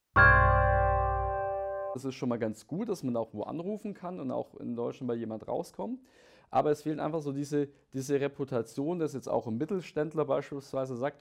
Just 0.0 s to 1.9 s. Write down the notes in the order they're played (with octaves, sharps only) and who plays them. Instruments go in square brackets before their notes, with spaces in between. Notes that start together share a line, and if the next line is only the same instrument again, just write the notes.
[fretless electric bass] B1 G2 [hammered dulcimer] G4 C5 D5 [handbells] C#6 F6 G#6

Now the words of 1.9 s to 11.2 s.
Das ist schon mal ganz gut, dass man auch wo anrufen kann und auch in Deutschland bei jemand rauskommt. Aber es fehlt einfach so diese, diese Reputation, dass jetzt auch ein Mittelständler beispielsweise sagt